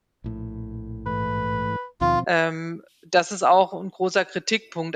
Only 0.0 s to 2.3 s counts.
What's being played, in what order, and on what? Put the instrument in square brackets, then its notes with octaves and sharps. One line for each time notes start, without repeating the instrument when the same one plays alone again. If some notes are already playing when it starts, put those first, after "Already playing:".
[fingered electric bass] A#1 A2
[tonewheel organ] G#2 E3 A3 [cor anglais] B4
[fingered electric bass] D#2 D#3 [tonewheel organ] B2 F3 C4 [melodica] F4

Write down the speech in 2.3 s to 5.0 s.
Ähm, das ist auch ein großer Kritikpunkt.